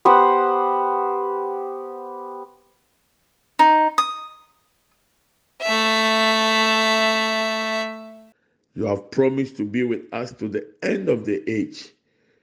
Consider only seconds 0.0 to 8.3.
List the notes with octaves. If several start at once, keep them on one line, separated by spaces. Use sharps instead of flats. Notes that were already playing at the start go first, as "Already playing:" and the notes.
B3 G4 C5 F#5
D#4
D#6
A3 E5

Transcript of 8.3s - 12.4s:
you have promised to be with us to the end of the age